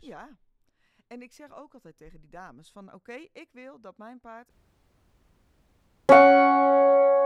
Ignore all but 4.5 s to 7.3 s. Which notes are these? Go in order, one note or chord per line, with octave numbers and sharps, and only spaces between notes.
C#4 F#5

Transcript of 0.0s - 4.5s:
ja. En ik zeg ook altijd tegen die dames van oké, ik wil dat mijn paard